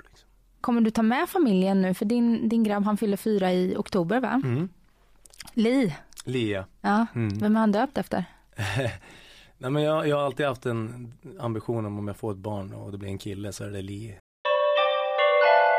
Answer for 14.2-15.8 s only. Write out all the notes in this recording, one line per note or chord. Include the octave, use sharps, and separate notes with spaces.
C5 D5 B5 C#6 E7
C5 G5 D6 A#6 E7 G7
B4 D5 C#6 C7 F7 F#7
E5 F5 G#5 A5 B5 F#6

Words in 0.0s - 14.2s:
Liksom. Kommer du ta med familjen nu? För din, din grabb han fyller fyra i oktober va? Mm. Li, Lia. ja. Mm. Vem är han döpt efter? Nej men jag, jag har alltid haft en ambition om om jag får ett barn och det blir en kille så är det Li.